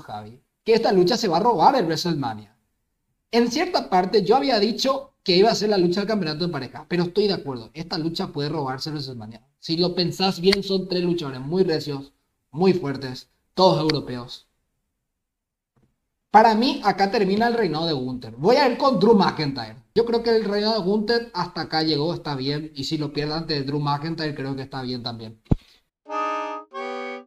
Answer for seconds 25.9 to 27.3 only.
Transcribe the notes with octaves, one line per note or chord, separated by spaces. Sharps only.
D4 D#4 G#4
B3 G4 C#5